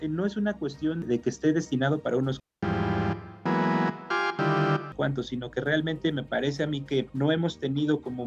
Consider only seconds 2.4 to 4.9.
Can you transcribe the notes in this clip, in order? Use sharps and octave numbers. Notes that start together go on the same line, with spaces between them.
E2 G#2 F3 G3
E3 F#3 G#3 A#3 B3
F4 G4 G#5 C6 D6 F6
D3 D#3 G3 E4 F4 G4